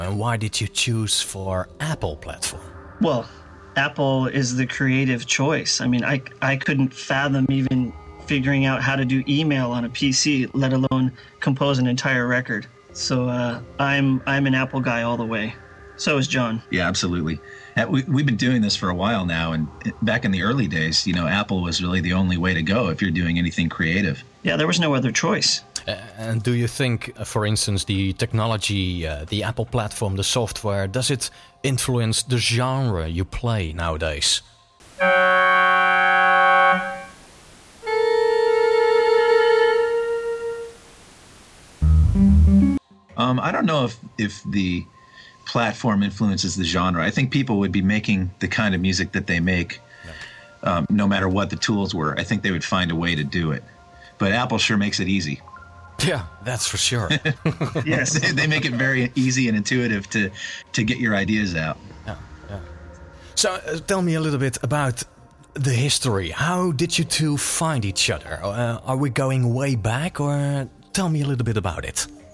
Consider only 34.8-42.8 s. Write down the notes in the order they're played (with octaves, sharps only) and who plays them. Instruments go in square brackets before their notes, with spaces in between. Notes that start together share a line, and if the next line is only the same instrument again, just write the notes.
[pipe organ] F#3 C#5 G5
[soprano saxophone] A4 [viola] A#4
[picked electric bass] D#2
G#1
G3
D#2
G3
C#4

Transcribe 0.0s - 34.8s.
And why did you choose for Apple platform? Well, Apple is the creative choice. I mean, I I couldn't fathom even figuring out how to do email on a PC, let alone compose an entire record. So uh, I'm I'm an Apple guy all the way. So is John. Yeah, absolutely. We, we've been doing this for a while now, and back in the early days, you know, Apple was really the only way to go if you're doing anything creative. Yeah, there was no other choice. Uh, and do you think, uh, for instance, the technology, uh, the Apple platform, the software, does it influence the genre you play nowadays?